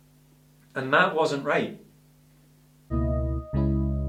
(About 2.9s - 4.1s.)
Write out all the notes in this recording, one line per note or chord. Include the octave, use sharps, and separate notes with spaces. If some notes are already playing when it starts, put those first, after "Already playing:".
Already playing: C#2 B2 A#3 E4 D#5
C#2 C#3 G#3 C#4 E4